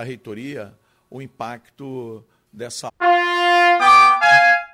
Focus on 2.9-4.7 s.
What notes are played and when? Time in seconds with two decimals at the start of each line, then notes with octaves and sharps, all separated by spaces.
3.01 F4
3.79 B3 G5 D6
4.21 F5 G#5